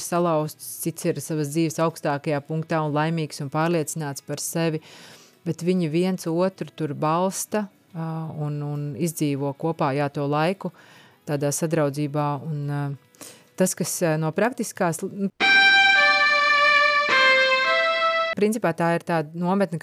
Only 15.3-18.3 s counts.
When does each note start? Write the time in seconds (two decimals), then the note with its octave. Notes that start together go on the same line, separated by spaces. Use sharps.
15.40 G5
15.97 D5
17.09 C5
17.66 E5